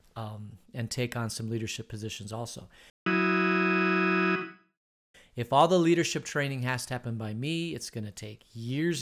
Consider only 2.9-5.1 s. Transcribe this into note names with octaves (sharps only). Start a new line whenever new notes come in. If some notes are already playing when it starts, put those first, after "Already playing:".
F#3 E4 D#6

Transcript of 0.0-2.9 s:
um, and take on some leadership positions also.